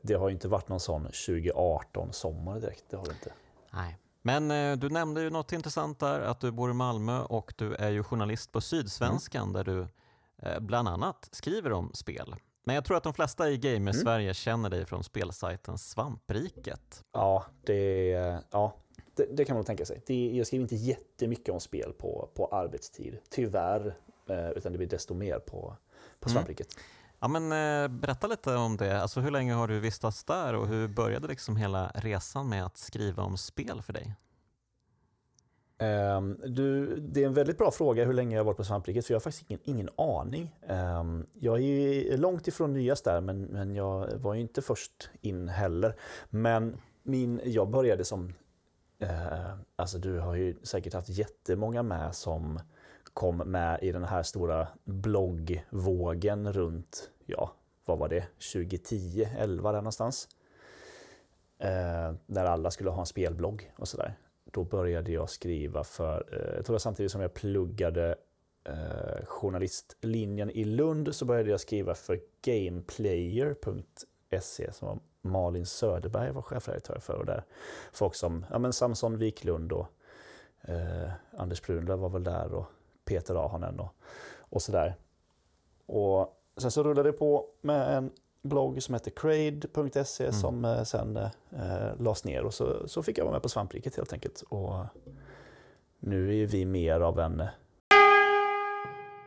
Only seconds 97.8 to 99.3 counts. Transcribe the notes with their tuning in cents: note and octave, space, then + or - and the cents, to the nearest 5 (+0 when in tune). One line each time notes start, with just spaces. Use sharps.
G#4 -30 G5 +0